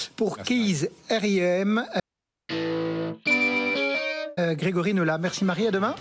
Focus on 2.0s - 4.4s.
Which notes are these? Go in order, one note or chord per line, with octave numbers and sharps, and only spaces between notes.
A2 E3 B4
B3 D4 B4 D7
C#4 G#4
D#4 C#5
D5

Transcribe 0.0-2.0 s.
pour Keys RIM.